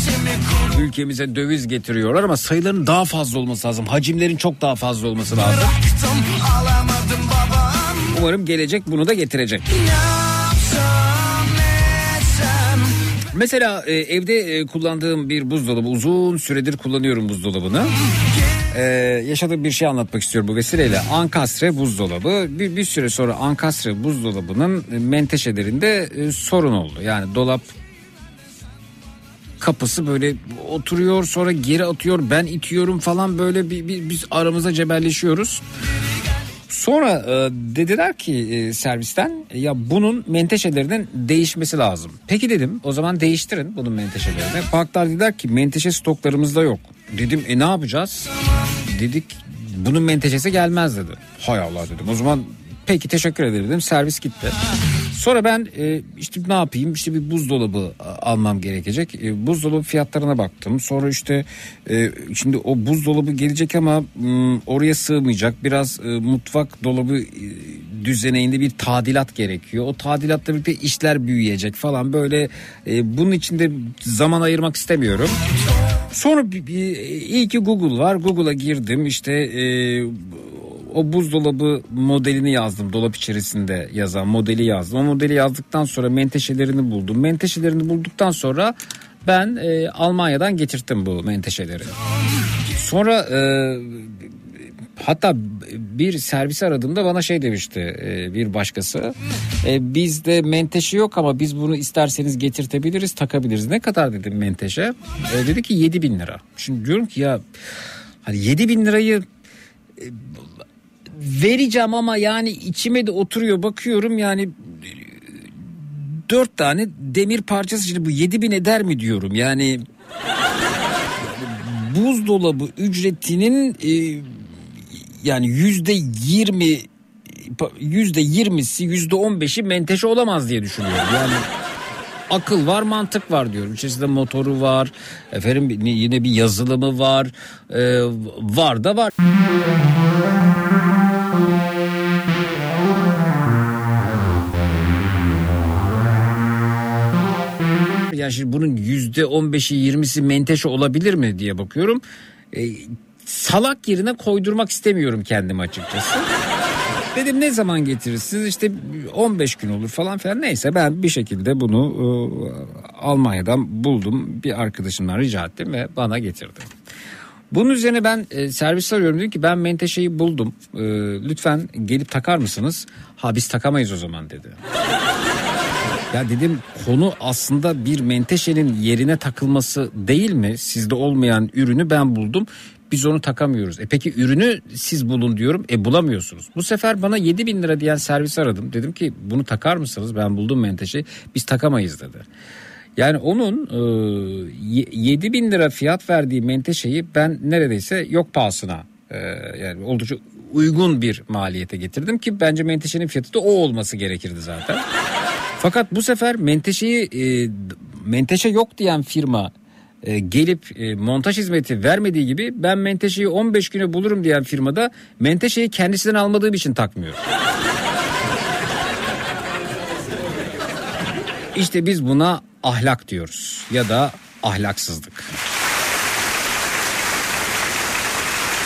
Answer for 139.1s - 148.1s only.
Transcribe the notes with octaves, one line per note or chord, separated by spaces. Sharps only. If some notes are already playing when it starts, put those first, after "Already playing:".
F3
G3
F3
E3
D3
E3
F3
G3
F3
F3
G3
F3
G3
F3
F3
E3
F3
E3
D3
E3
F3
G3
G3
F3
E3
D3
A#2
G2
A2
G2
F2
F2
E2
F2
G2
F2
E2
F2
E2
G2
A2
A#2
A2
A#2
A#2
F3
G3
F3
E3
F3
G3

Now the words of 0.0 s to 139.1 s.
Ülkemize döviz getiriyorlar ama sayıların daha fazla olması lazım. Hacimlerin çok daha fazla olması lazım. bıraktım alamadım babam Umarım gelecek bunu da getirecek. Mesela e, evde e, kullandığım bir buzdolabı uzun süredir kullanıyorum buzdolabını. E, yaşadığım bir şey anlatmak istiyorum bu vesileyle. Ankastre buzdolabı bir, bir süre sonra Ankastre buzdolabının e, menteşelerinde e, sorun oldu. Yani dolap kapısı böyle oturuyor sonra geri atıyor ben itiyorum falan böyle bir, bir- biz aramızda cebelleşiyoruz. Sonra e, dediler ki e, servisten ya bunun menteşelerinin değişmesi lazım. Peki dedim o zaman değiştirin bunun menteşelerini. Baktılar dediler ki menteşe stoklarımızda yok. Dedim e ne yapacağız? Dedik bunun menteşesi gelmez dedi. Hay Allah dedim o zaman peki teşekkür ederim dedim servis gitti. Sonra ben e, işte ne yapayım işte bir buzdolabı a- almam gerekecek. E, buzdolabı fiyatlarına baktım. Sonra işte e, şimdi o buzdolabı gelecek ama m, oraya sığmayacak. Biraz e, mutfak dolabı e, düzeneğinde bir tadilat gerekiyor. O tadilatla birlikte işler büyüyecek falan böyle e, bunun için de zaman ayırmak istemiyorum. Sonra bir, bir, iyi ki Google var. Google'a girdim işte e, o buzdolabı modelini yazdım. Dolap içerisinde yazan modeli yazdım. O modeli yazdıktan sonra menteşelerini buldum. Menteşelerini bulduktan sonra ben e, Almanya'dan getirttim bu menteşeleri. Sonra e, hatta bir servis aradığımda bana şey demişti e, bir başkası. E, bizde menteşe yok ama biz bunu isterseniz getirtebiliriz takabiliriz. Ne kadar dedim menteşe? E, dedi ki 7 bin lira. Şimdi diyorum ki ya hani 7 bin lirayı e, vereceğim ama yani içime de oturuyor. Bakıyorum yani dört tane demir parçası şimdi bu 7 bin eder mi diyorum. Yani buzdolabı ücretinin e, yani yüzde yirmi yüzde yirmisi yüzde on beşi menteşe olamaz diye düşünüyorum. Yani akıl var mantık var diyorum. İçerisinde motoru var. Efendim yine bir yazılımı var. Ee, var da var.